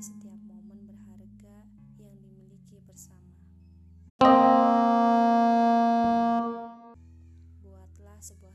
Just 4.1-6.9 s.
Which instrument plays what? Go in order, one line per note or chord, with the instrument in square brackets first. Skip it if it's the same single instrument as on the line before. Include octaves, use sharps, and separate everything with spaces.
[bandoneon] A#3 [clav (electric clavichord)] C4 D#5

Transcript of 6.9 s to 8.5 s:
buatlah sebuah